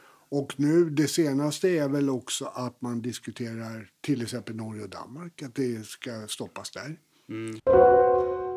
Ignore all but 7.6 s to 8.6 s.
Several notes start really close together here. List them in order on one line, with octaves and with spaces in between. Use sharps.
C5 B4 F#4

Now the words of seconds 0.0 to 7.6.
Och nu det senaste är väl också att man diskuterar till exempel Norge och Danmark, att det ska stoppas där.